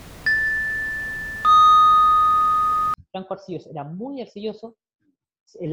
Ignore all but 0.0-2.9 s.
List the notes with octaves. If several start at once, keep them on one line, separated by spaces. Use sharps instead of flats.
A6
D#6